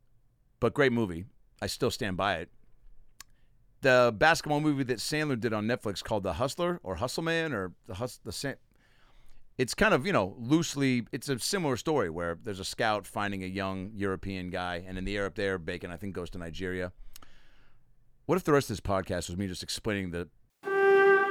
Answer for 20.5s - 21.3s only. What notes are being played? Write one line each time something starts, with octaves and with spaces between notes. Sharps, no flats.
G4